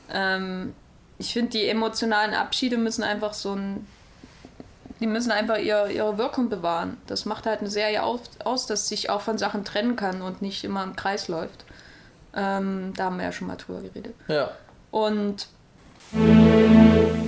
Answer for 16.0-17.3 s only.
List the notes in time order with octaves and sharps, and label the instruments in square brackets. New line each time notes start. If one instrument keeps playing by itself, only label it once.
[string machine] E2 A3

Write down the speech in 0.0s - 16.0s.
Ähm, ich finde, die emotionalen Abschiede müssen einfach so ein. Die müssen einfach ihr, ihre Wirkung bewahren. Das macht halt eine Serie auf, aus, dass sich auch von Sachen trennen kann und nicht immer im Kreis läuft. Ähm, da haben wir ja schon mal drüber geredet. Ja. Und